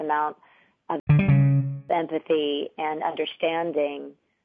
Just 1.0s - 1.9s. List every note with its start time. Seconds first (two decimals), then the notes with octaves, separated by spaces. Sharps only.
1.09 D3
1.19 G3
1.28 C#3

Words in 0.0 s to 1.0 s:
amount of